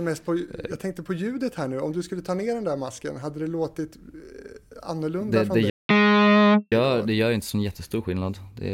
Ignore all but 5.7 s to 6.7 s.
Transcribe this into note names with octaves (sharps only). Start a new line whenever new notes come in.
G#3